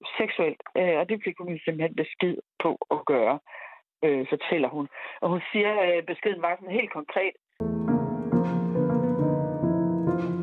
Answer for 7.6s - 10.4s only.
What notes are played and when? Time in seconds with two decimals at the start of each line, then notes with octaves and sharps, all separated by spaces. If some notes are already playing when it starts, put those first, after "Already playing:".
Already playing: E2 A3
7.88 C#3 A#3
8.32 F3 A#3
8.75 D3 B3
8.89 A#3
9.03 B3
9.19 D3 D#4
9.62 F3 E4
10.07 F3 F4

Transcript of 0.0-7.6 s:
seksuelt. Øh, og det fik hun simpelthen besked på at gøre, øh, fortæller hun. Og hun siger, at øh, beskeden var sådan helt konkret.